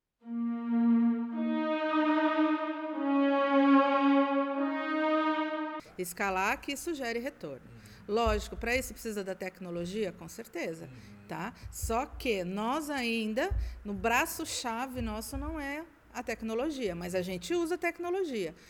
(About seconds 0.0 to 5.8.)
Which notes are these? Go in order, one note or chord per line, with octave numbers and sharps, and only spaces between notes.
A#3
D#4
C#4
D#4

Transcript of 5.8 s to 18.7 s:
Escalar que isso gere retorno. Lógico, para isso precisa da tecnologia, com certeza, tá? Só que nós ainda, no braço chave nosso não é a tecnologia, mas a gente usa a tecnologia.